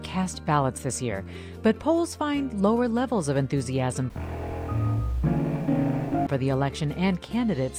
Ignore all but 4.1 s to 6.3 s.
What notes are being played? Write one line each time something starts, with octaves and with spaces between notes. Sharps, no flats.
E1
A2 D#6
B1
D3 E3 F3 A#3 C#4
C3 D#3 B3 C#4
G1 C#4 E4 F5